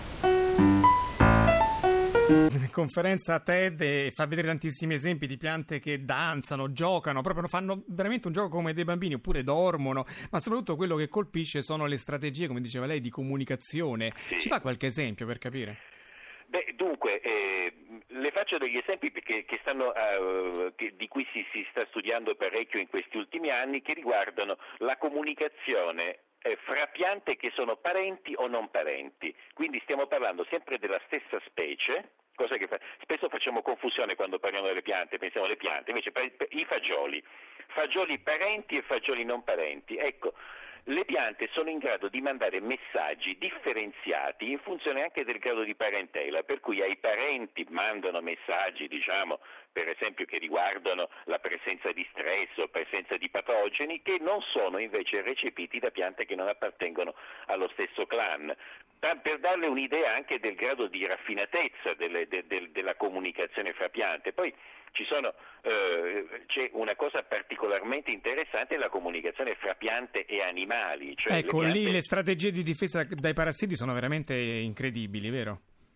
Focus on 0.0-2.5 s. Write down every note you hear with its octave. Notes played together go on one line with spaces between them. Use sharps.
F#4
G2
B5
A1
E5
A5
F#4
A#4
D#3